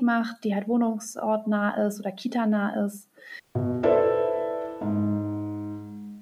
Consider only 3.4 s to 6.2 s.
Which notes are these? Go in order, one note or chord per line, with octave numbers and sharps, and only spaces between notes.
B2
E4 A4 B4 C5 D5 E5
G#2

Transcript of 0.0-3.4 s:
macht, die halt wohnungsortnah ist oder kita-nah ist.